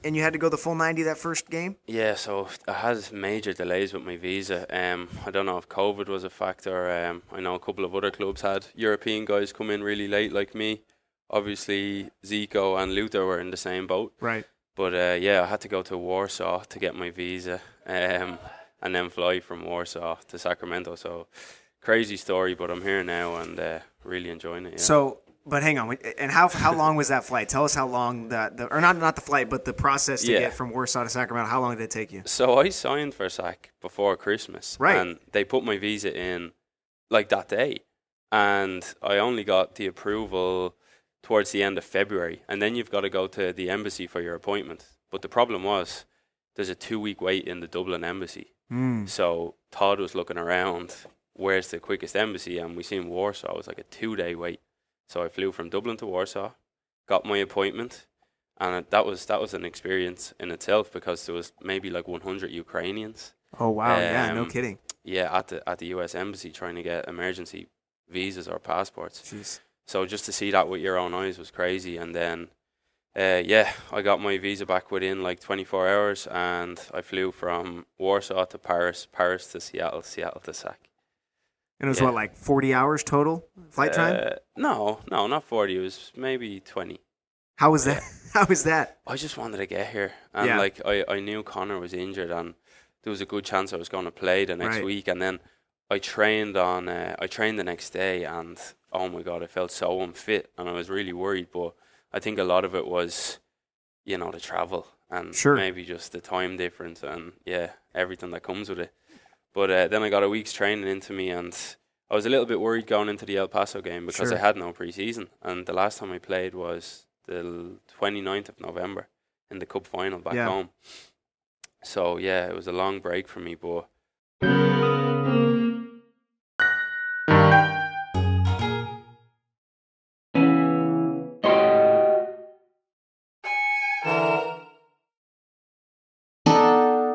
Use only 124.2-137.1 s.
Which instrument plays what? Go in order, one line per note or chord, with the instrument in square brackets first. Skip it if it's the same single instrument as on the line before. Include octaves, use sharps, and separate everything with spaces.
[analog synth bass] C#3 [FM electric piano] F#3 G6 [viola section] B3 A#4
[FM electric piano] D#6
[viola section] A#3 [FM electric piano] C4
[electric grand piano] F#6 A#6
G2 D#3
G5 G6
[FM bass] F#2 [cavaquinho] G#4
[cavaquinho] D#4 F4 A#4
[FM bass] A#2 [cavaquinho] G#4 A#4
[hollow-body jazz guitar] C#3 B3 C#4 [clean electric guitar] E3
[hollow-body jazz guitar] A2 C#5 C6 [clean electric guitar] F#4 G4 D#5
[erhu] G#5 [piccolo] C#7
[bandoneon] D3 E3 [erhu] A#4 [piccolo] E7
[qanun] B3 D4 D#4 A4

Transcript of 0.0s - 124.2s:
and you had to go the full 90 that first game? Yeah, so I had major delays with my visa. Um, I don't know if COVID was a factor. Um, I know a couple of other clubs had European guys come in really late, like me. Obviously, Zico and Luther were in the same boat. Right. But uh, yeah, I had to go to Warsaw to get my visa, um, and then fly from Warsaw to Sacramento. So crazy story, but I'm here now and uh, really enjoying it. Yeah. So, but hang on, and how how long was that flight? Tell us how long that, the, or not not the flight, but the process to Yeah. get from Warsaw to Sacramento. How long did it take you? So I signed for SAC before Christmas, Right. And they put my visa in like that day, and I only got the approval towards the end of February, and then you've got to go to the embassy for your appointment. But the problem was there's a two week wait in the Dublin embassy, Mm. so Todd was looking around. Where's the quickest embassy? And we seen Warsaw. It was like a two day wait. So I flew from Dublin to Warsaw, got my appointment, and that was that was an experience in itself because there was maybe like 100 Ukrainians. Oh wow, yeah, no Um, kidding. Yeah, at the at the U.S. embassy trying to get emergency visas or passports. Jeez. So just to see that with your own eyes was crazy. And then, uh, yeah, I got my visa back within like 24 hours, and I flew from Warsaw to Paris, Paris to Seattle, Seattle to Sac. And it was Yeah. what, like forty hours total flight time? Uh, no, no, not 40. It was maybe 20. how was that? How was that? I just wanted to get here, and Yeah. like I, I knew Connor was injured, and there was a good chance I was going to play the next Right. week, and then I trained on uh, I trained the next day, and oh my god, I felt so unfit, and I was really worried. But I think a lot of it was, you know, the travel and Sure. maybe just the time difference, and yeah, everything that comes with it. But uh, then I got a week's training into me, and I was a little bit worried going into the El Paso game because Sure. I had no preseason, and the last time I played was the 29th of November in the cup final back Yeah. home. So yeah, it was a long break for me, but